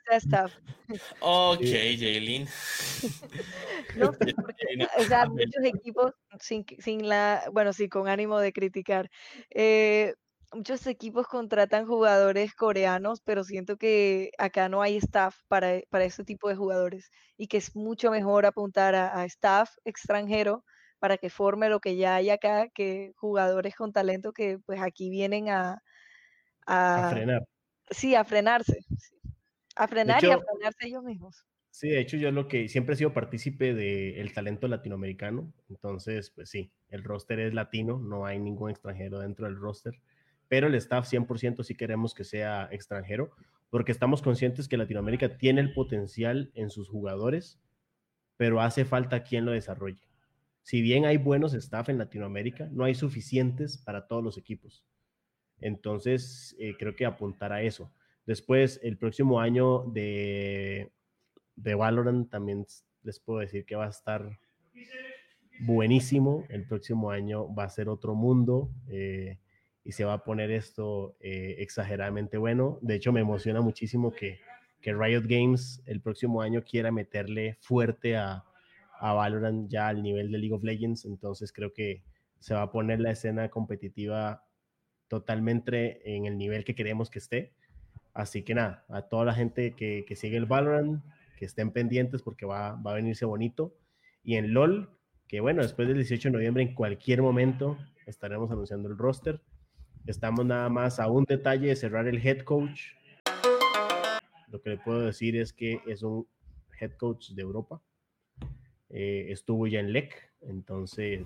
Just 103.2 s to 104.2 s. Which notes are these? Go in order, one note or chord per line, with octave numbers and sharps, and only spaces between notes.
F#3
B3
C6
G#3
F3
A3